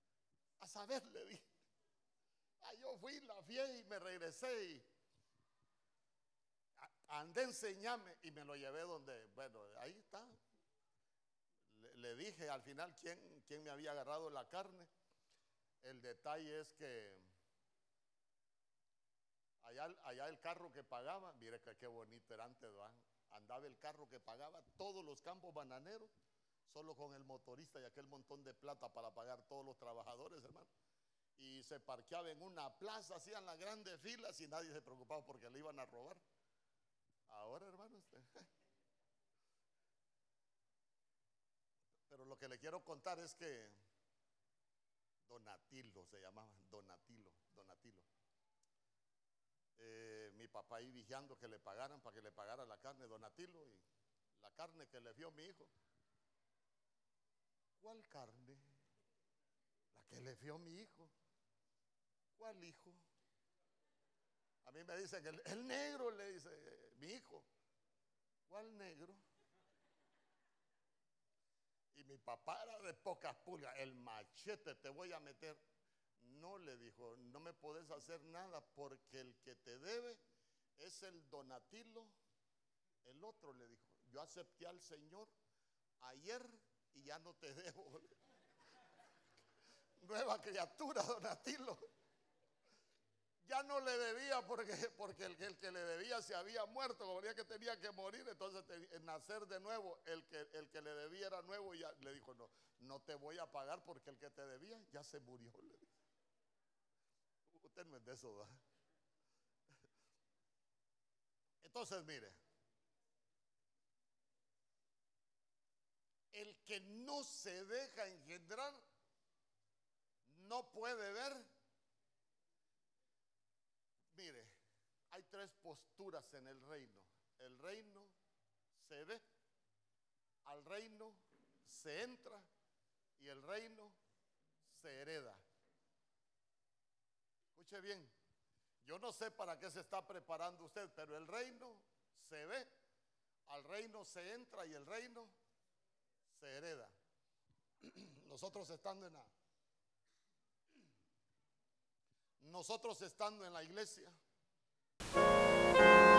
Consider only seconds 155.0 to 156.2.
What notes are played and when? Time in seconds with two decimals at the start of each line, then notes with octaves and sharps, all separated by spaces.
155.14 A#2 F3 G#3 C#5
155.74 F#2 F3 G#3 C5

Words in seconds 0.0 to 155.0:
A saber, le dije. Ah, yo fui, la fié y me regresé y andé enseñarme y me lo llevé donde, bueno, ahí está. Le, dije al final quién, quién me había agarrado la carne. El detalle es que allá, el carro que pagaba, mire que qué bonito era antes, andaba el carro que pagaba todos los campos bananeros, solo con el motorista y aquel montón de plata para pagar todos los trabajadores, hermano. Y se parqueaba en una plaza, hacían las grandes filas y nadie se preocupaba porque le iban a robar. Ahora, hermano, Pero lo que le quiero contar es que Donatilo se llamaba, Donatilo, Donatilo. Eh, mi papá ahí vigiando que le pagaran para que le pagara la carne Donatilo y la carne que le dio mi hijo. ¿Cuál carne? La que le dio mi hijo. ¿Cuál hijo? A mí me dicen que el, negro le dice, mi hijo. ¿Cuál negro? Y mi papá era de pocas pulgas. El machete te voy a meter. No le dijo, no me podés hacer nada porque el que te debe es el donatilo. El otro le dijo, yo acepté al Señor ayer y ya no te debo. Nueva criatura, donatilo. Ya no le debía porque, porque el, que le debía se había muerto, como que tenía que morir, entonces nacer de nuevo, el que, el que le debía era nuevo ya le dijo, no, no te voy a pagar porque el que te debía ya se murió. Usted no es de eso, ¿verdad? Entonces, mire, el que no se deja engendrar no puede ver. Mire, hay tres posturas en el reino. El reino se ve, al reino se entra y el reino se hereda. Escuche bien, yo no sé para qué se está preparando usted, pero el reino se ve, al reino se entra y el reino se hereda. Nosotros estando en la nosotros estando en la iglesia